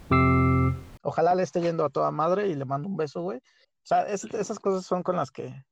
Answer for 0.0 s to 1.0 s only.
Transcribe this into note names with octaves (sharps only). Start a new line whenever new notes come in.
F2 C3 D6 E6 C7